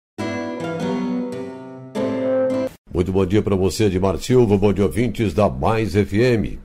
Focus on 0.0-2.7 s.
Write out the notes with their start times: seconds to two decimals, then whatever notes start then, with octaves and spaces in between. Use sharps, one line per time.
0.18 B3 D4 E4 F#4
0.60 E3 F5
0.80 F#3 G3 B3
1.32 C3
1.95 A2 C3 C4 E4 A4 D5
2.50 C4 D4 E4